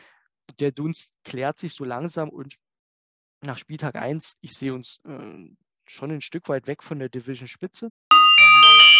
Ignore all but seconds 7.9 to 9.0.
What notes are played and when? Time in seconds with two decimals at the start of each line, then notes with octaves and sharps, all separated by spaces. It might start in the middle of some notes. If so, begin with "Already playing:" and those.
8.11 D#6
8.38 D7
8.63 G7
8.80 F#7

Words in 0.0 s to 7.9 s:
Der Dunst klärt sich so langsam und nach Spieltag 1, ich sehe uns äh, schon ein Stück weit weg von der Division-Spitze.